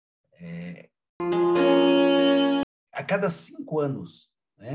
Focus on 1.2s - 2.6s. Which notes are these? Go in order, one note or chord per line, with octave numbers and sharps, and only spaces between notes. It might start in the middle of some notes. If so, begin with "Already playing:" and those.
Already playing: F3 F4
G#3 G#4
A#3 C#4 A#4
A#3 A#4